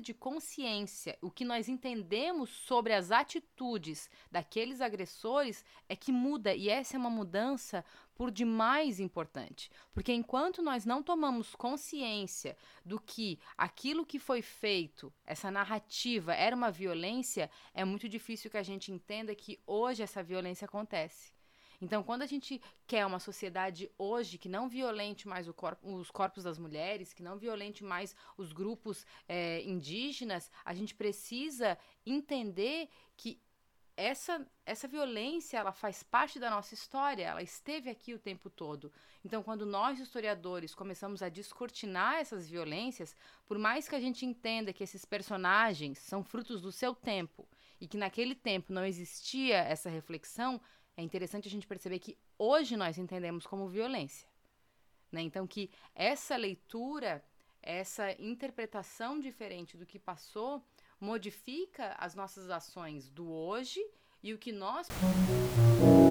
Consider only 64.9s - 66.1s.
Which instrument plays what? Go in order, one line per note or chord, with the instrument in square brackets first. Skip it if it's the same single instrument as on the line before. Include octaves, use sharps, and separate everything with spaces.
[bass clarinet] F#3
F#3
B2
A#2
[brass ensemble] F#2 E3 [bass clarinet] B2